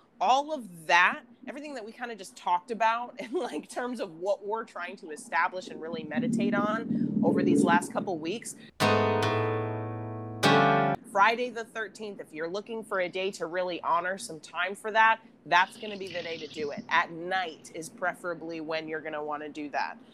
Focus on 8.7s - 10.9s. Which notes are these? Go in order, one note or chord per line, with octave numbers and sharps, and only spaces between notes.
G#2 A3 B3 D#4
A2
D3 F3 G3 A3 C#4 D4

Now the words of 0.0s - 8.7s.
all of that, everything that we kind of just talked about in like terms of what we're trying to establish and really meditate on over these last couple weeks,